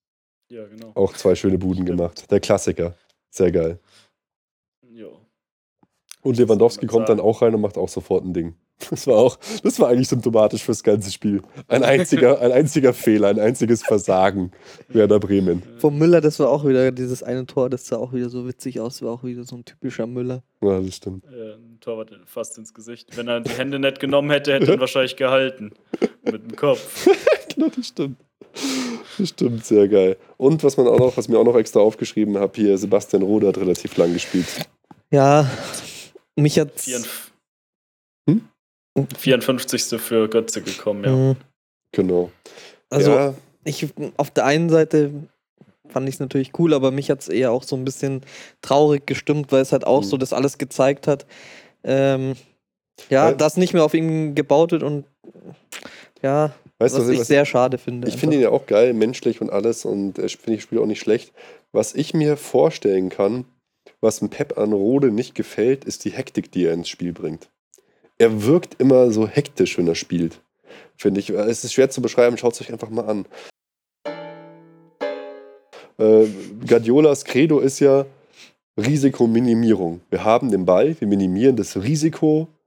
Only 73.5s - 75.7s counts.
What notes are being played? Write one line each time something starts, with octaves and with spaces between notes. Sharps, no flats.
E3 D4 A4 A#4 D5
C#4 G#4 B4 C5 D5